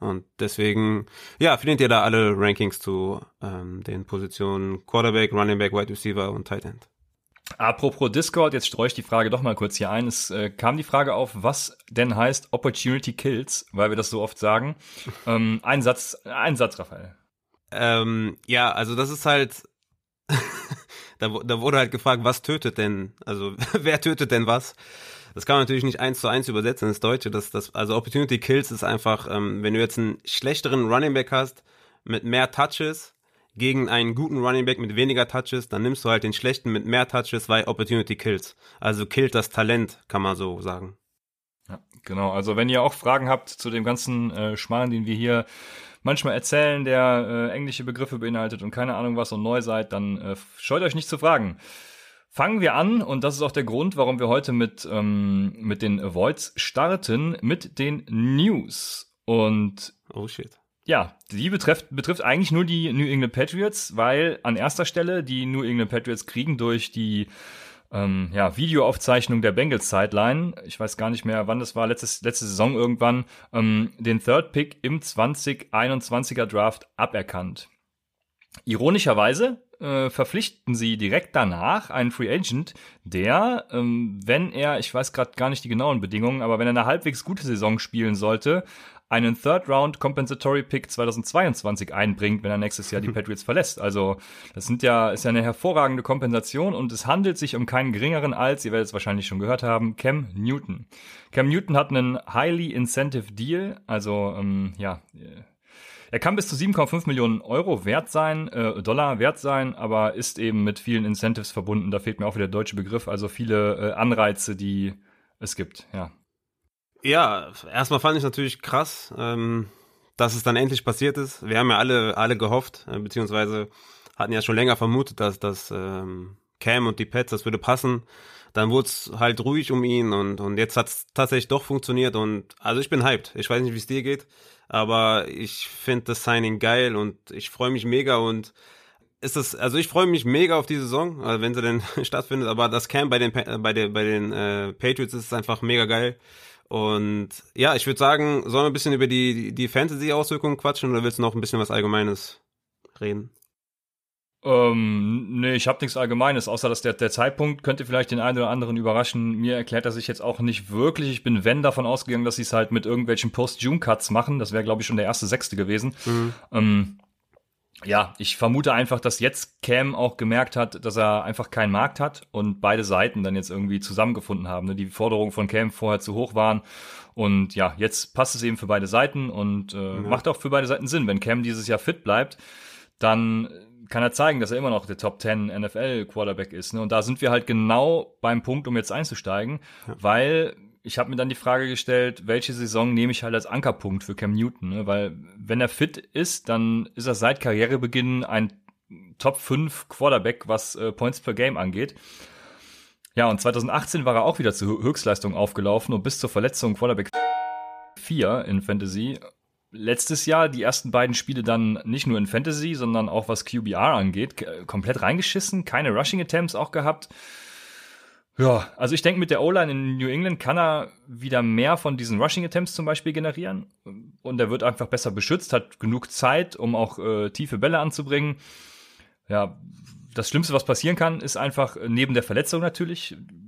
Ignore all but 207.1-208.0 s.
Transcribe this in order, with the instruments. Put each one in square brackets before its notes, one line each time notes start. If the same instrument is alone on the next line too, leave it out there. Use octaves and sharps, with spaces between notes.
[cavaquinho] D#4 A#4 F#5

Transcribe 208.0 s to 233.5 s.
4 in Fantasy. Letztes Jahr die ersten beiden Spiele dann nicht nur in Fantasy, sondern auch was QBR angeht, komplett reingeschissen, keine Rushing Attempts auch gehabt. Ja, also ich denke, mit der O-Line in New England kann er wieder mehr von diesen Rushing Attempts zum Beispiel generieren. Und er wird einfach besser beschützt, hat genug Zeit, um auch äh, tiefe Bälle anzubringen. Ja, das Schlimmste, was passieren kann, ist einfach äh, neben der Verletzung natürlich.